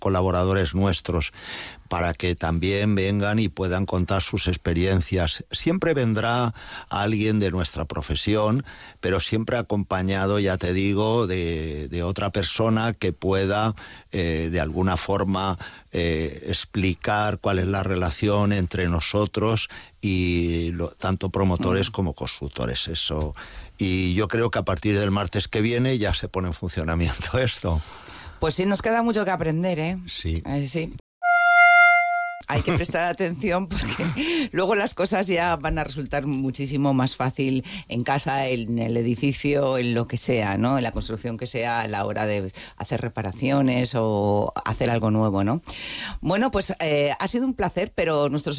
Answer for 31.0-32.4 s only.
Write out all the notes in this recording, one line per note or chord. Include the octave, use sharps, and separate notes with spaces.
F5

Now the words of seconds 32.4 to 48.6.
hay que prestar atención porque luego las cosas ya van a resultar muchísimo más fácil en casa, en el edificio, en lo que sea, ¿no? En la construcción que sea, a la hora de hacer reparaciones o hacer algo nuevo, ¿no? Bueno, pues eh, ha sido un placer, pero nuestros